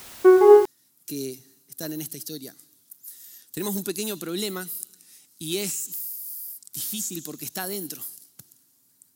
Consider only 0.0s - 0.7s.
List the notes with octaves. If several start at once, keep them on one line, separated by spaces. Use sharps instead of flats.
F#4
G#4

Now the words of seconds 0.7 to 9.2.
que están en esta historia. Tenemos un pequeño problema y es difícil porque está adentro.